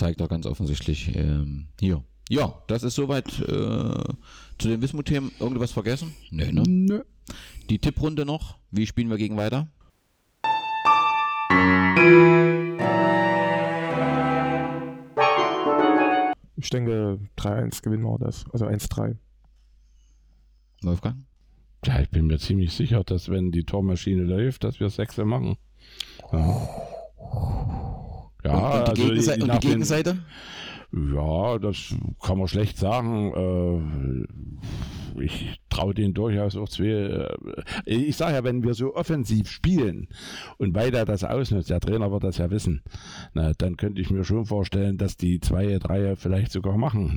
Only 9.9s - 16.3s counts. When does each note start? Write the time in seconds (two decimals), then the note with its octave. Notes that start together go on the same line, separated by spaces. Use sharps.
10.44 A5
10.85 A5 D6
11.50 F#2 C#6 B6
11.96 E3 F4 B5 G#6 D7 D#7
12.79 A#2 E3 F#3 E4 D5 A#5
13.90 D2 C4
15.17 A4 D5 G5 G#5 A#5 C#6
15.37 E4 F#4 C6
15.66 D4 A4
15.78 D#4 F#4 G#4 C#5 F#5
15.96 C#5 G#5
16.11 F#5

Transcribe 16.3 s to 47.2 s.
Ich denke, 3-1 gewinnen wir das. Also 1-3. Wolfgang? Ja, ich bin mir ziemlich sicher, dass wenn die Tormaschine läuft, dass wir Sechse machen. Ja, ja und, und, die, also Gegenseite, und die den-? Ja, das kann man schlecht sagen. Äh, ich traue denen durchaus auch zwei. Äh, ich sage ja, wenn wir so offensiv spielen und weiter das ausnutzt, der Trainer wird das ja wissen, na, dann könnte ich mir schon vorstellen, dass die zwei, drei vielleicht sogar machen.